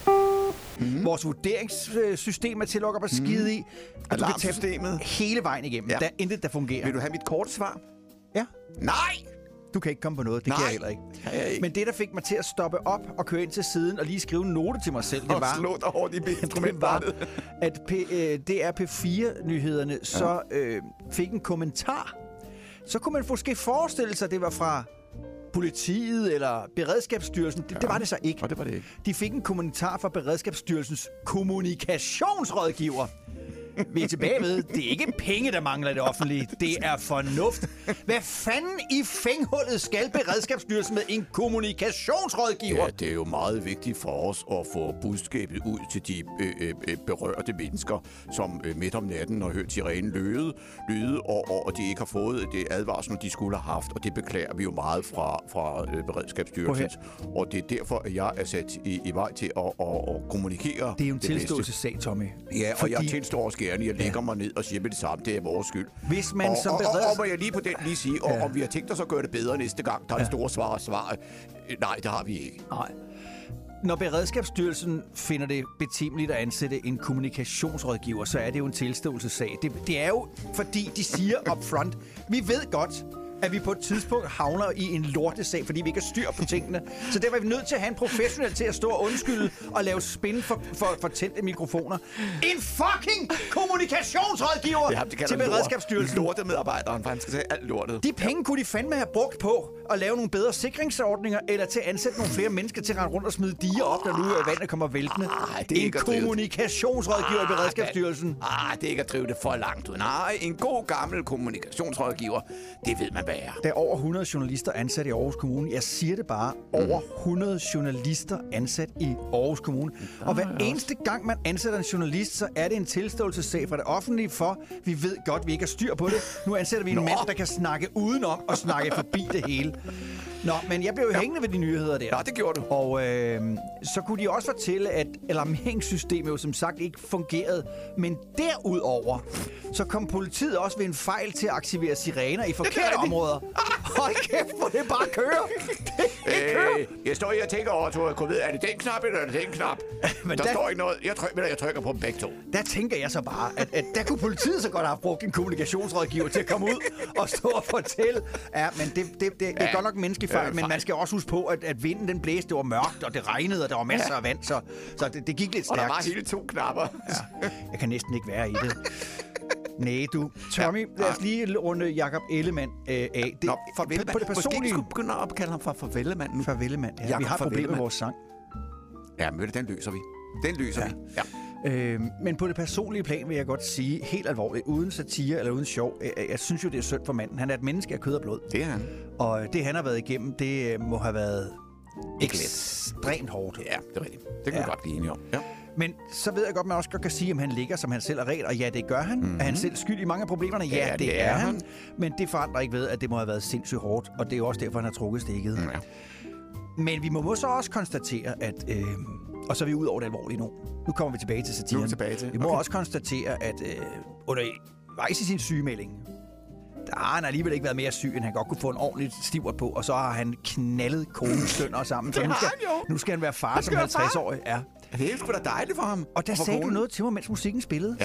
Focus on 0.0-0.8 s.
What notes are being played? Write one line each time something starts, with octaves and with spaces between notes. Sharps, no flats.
G4